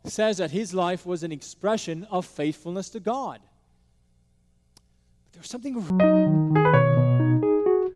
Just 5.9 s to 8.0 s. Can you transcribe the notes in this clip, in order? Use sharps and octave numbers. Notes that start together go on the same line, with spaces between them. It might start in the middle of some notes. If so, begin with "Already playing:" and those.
Already playing: F#3
D#4 D#5
D#3
D#3
G#4
B4
B2 C#5
B2
D#4
G#4
F#4